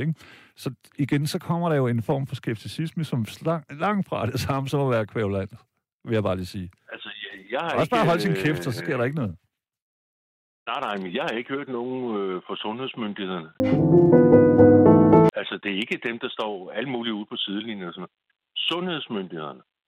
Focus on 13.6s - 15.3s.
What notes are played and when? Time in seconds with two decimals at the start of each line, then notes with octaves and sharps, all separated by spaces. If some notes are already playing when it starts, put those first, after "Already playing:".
Already playing: G#2 C4
13.72 D3 D4
13.78 E3
13.91 F3 F4
14.06 E3
14.12 B3 B4
14.32 G#2 B3 B4
14.58 G#2 B3 B4
14.85 E3 A3 A4
15.13 E3 A3 A4